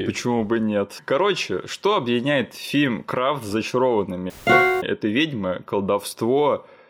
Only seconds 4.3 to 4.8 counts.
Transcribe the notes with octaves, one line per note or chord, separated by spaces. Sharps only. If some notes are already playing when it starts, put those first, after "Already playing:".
F#4 C5 F5